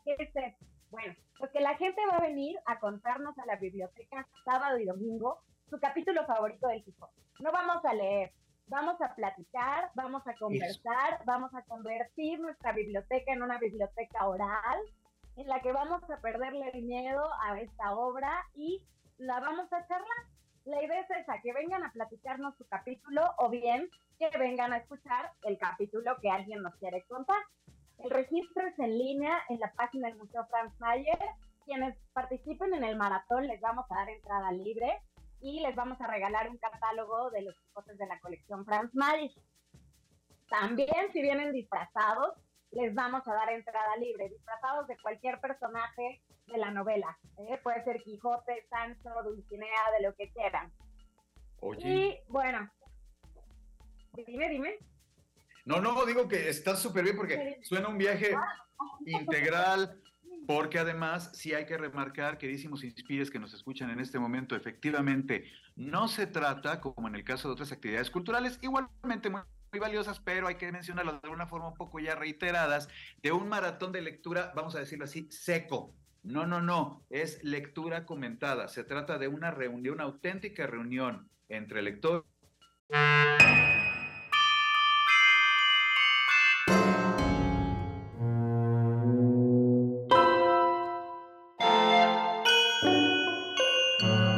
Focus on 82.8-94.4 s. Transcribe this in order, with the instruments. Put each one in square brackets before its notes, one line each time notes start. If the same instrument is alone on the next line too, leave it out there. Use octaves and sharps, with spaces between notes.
[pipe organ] D3
[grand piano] D#7
[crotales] D6 D#6 A6 D7 D#7 G7
D#6
E6 G6 C7 D#7 F#7
F#7
C#6 C#7 F7
C#6 F#6 G6 A6 C7 E7
[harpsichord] A#1 C5 E5 [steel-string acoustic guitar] F#3 [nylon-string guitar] F4 A4 D#5
[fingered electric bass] D1 G#1 F#2 [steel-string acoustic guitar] C#4
[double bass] A#2
[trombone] B2
[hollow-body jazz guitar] F4 C5 [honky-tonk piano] B5 E6
[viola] F3 A3 [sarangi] A4 [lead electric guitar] F5 [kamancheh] G5 A#5
[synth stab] A#4 G6 [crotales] F#6 D#7 F#7
[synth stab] A2 D4 F#4
F4
[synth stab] C5 C#6 [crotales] F7
[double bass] A2 F#3 [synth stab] F#6